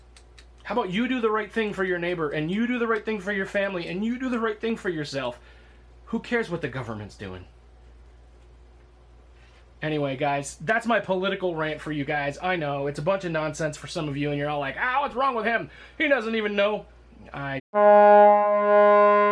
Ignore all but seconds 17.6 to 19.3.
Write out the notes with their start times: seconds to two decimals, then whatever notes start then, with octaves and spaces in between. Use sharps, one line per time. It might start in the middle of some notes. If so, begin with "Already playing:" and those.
17.75 G#3
18.44 G#3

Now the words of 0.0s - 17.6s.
How about you do the right thing for your neighbor and you do the right thing for your family and you do the right thing for yourself? Who cares what the government's doing? Anyway, guys, that's my political rant for you guys. I know it's a bunch of nonsense for some of you, and you're all like, ah, what's wrong with him? He doesn't even know. I